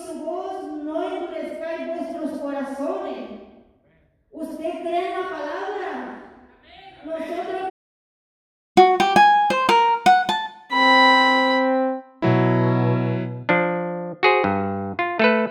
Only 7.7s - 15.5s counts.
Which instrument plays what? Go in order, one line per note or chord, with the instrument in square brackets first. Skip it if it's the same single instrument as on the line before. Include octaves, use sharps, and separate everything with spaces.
[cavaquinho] F#4
G4
G#5
C5
A#4
F#5
A5
[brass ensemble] C4 [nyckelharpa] B5
[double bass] B2 [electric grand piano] F#3 E4
[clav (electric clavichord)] F3 D4
F#4 G#4 C5
G2
F4
A3 A4 B4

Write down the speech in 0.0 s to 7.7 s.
su voz, no endurezcáis vuestros corazones. ¿Usted cree en la palabra? Nosotros